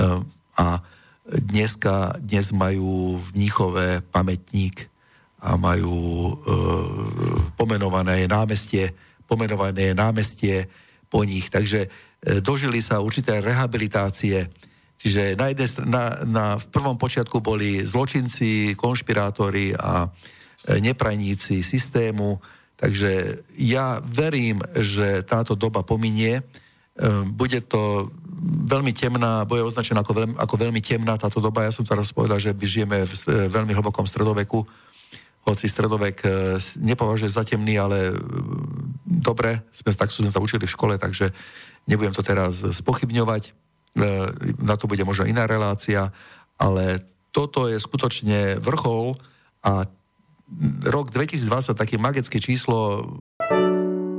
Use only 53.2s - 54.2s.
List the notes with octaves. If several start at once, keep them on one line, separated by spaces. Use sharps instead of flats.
E5
F#3 D4 F#4 A4 D5